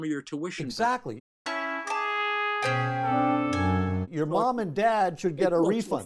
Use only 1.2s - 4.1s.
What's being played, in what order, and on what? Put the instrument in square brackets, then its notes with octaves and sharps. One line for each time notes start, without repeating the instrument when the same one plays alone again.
[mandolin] C#4 A5 C#6 [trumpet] E4
[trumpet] G#4 [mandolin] A5 D6
[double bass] B2 [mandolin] C#4 C5 G5
[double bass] C4 D4 [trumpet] A4
[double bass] F#2 [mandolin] G#5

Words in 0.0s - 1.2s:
of your tuition. Exactly.